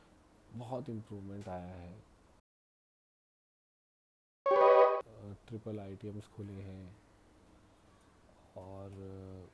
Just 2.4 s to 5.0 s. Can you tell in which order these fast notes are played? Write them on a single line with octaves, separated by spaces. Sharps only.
C#5 G4 B4 D#5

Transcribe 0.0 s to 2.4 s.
बहुत इम्प्रूवमेंट आया है।